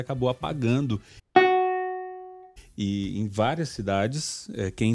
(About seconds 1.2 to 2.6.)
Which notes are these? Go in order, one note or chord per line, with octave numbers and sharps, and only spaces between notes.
F#4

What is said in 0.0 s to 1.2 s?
acabou apagando.